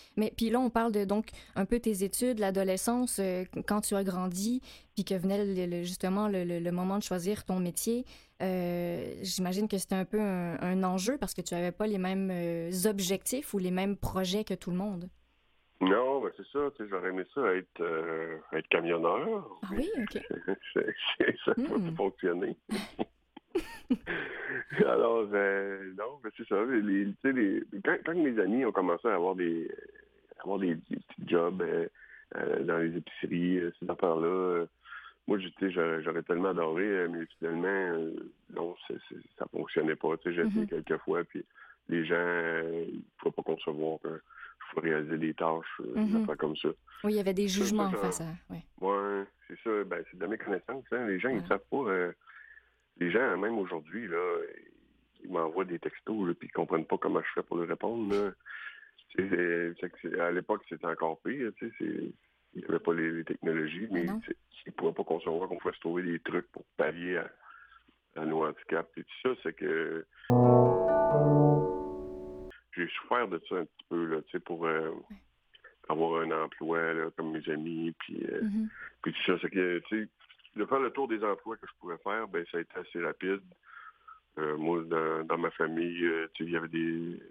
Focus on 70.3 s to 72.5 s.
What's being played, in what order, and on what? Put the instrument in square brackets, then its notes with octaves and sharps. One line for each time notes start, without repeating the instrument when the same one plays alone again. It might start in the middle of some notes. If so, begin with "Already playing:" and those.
Already playing: [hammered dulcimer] F#2 [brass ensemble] B2
[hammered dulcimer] A3
E3
D4
[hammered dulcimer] F#2 [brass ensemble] D3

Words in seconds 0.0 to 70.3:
Mais puis là, on parle de donc un peu tes études, l'adolescence, euh, quand tu as grandi, puis que venait justement le, moment de choisir ton métier. Euh, j'imagine que c'était un peu un, enjeu parce que tu n'avais pas les mêmes euh, objectifs ou les mêmes projets que tout le monde. Non, ben c'est ça. J'aurais aimé ça être, être camionneur. Ah oui, ok. ça n'a pas fonctionné. Alors, euh, non, c'est ça. Les, les, quand, quand, mes amis ont commencé à avoir des, avoir des, petits jobs euh, euh, dans les épiceries, ces affaires-là, moi, j'aurais tellement adoré, mais finalement, non, ça fonctionnait pas. J'ai essayé mm-hmm. quelques fois, puis les gens ne pouvaient pas concevoir que je pouvais réaliser des tâches, des mm-hmm. affaires comme ça. Oui, il y avait des jugements face à... Oui, ouais, c'est ça. Ben, c'est de mes connaissances. Hein. Les gens, ils ne savent pas les gens, même aujourd'hui, là, ils m'envoient des textos, là, puis ils comprennent pas comment je fais pour leur répondre. à l'époque, c'était encore pire. Il n'y avait pas les, technologies, mais ils ne pouvaient pas concevoir qu'on fasse trouver des trucs pour pallier à, nos handicaps. Et tout ça, c'est que